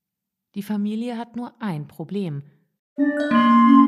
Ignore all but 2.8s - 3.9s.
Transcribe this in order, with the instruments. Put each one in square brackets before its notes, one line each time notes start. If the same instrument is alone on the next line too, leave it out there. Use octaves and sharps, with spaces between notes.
[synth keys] C#4 D4 A#6 [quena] D5
[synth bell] D#5 F#6
[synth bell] A#3 F#7 [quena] C6
[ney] C#4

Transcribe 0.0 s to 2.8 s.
Die Familie hat nur ein Problem.